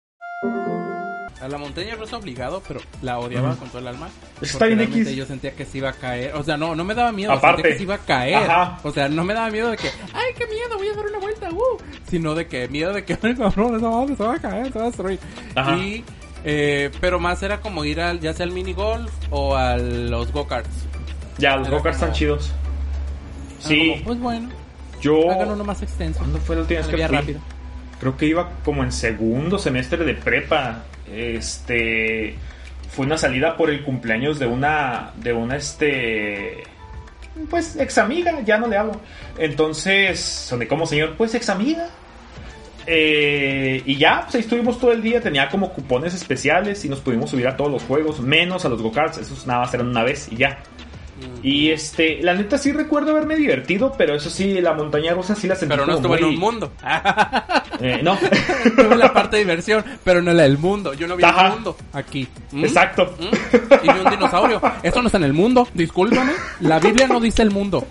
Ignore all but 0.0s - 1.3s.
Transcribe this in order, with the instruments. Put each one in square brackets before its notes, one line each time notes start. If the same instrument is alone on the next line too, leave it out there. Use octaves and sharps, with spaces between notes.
[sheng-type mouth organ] F5
[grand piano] G3 A#3
[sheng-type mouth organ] F4
[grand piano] F3 A3
[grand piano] G3 [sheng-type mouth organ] F5